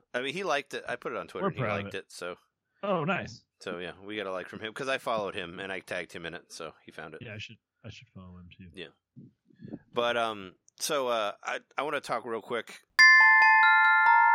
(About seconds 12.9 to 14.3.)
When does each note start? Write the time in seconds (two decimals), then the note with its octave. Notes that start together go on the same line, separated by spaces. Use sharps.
12.99 C6 A6 C7
13.20 A5
13.42 A5
13.63 F6
13.85 F6
14.06 A#5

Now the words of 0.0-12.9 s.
I mean, he liked it. I put it on Twitter. We're and He liked it. So, Oh, nice. so yeah, we got a like from him because I followed him and I tagged him in it, so he found it. Yeah, I should I should follow him too. Yeah. But um, so uh, I I want to talk real quick.